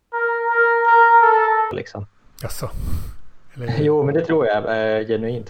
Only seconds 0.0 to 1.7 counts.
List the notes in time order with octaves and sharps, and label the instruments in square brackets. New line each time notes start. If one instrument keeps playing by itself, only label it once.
[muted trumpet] A#4
A#4
A#4
A4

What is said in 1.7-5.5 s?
liksom. Jaså? Eller... Jo, men det tror jag är genuint